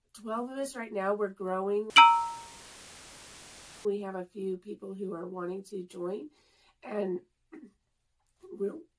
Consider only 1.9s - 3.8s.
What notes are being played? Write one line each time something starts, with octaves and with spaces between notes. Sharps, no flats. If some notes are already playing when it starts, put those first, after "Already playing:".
A#5 E6 D7 F#7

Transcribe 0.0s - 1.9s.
12 of us right now. We're growing.